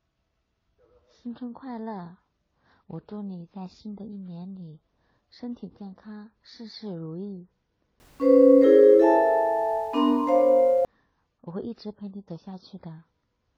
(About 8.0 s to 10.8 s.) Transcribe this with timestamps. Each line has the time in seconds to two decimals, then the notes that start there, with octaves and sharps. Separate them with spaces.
8.20 C#4 B4 C5
8.60 E4 G#4 A#4 C5 C#5
8.99 A4 E5 G#5 A5
9.93 B3 D4 A#4 A#5 C6
10.27 C5 C#5 F5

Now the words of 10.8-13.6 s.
我会一直陪你走下去的，